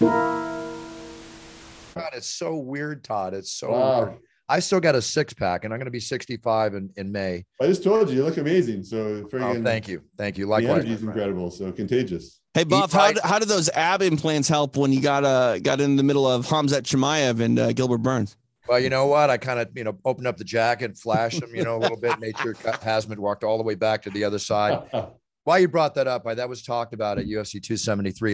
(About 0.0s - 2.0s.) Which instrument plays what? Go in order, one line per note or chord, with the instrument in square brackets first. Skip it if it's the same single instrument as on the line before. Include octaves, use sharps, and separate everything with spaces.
[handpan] A#3 E4 A#4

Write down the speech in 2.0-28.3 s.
God, it's so weird, Todd. It's so wow. weird. I still got a six pack and I'm going to be 65 in, in May. I just told you, you look amazing. So Oh, thank you. Thank you. The Likewise. energy my is incredible. So contagious. Hey Buff, how, how did those ab implants help when you got uh got in the middle of Hamzat Chimaev and uh, Gilbert Burns? Well, you know what? I kind of, you know, opened up the jacket, flashed them, you know, a little bit, made sure Hamzat walked all the way back to the other side. Why you brought that up? I, that was talked about at UFC 273.